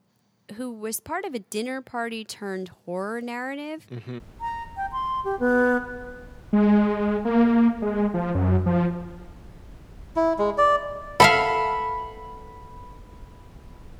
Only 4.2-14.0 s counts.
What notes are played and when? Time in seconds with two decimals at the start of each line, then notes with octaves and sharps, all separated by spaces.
4.41 A#5
4.77 G5
4.92 C6
5.25 G4
5.40 B3
6.53 G#3
7.25 A#3
7.82 G#3
8.14 F3
8.35 F#2
8.66 F3
10.16 E4
10.39 G#3
10.58 D5
11.20 A4 E5 F5 B5